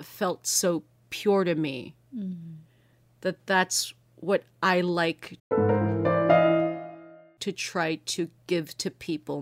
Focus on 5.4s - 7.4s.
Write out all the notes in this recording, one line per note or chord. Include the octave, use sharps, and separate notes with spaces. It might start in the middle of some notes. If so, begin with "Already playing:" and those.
A4 B4
G#2
A#4 C5
E3
E3 C5 D5
E3 D#5 F5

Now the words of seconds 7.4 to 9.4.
to try to give to people